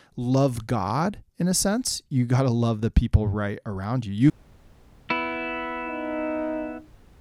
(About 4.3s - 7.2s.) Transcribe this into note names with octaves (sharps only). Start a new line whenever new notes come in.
B3 E4
D#4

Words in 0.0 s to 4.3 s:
love god in a sense you got to love the people right around you you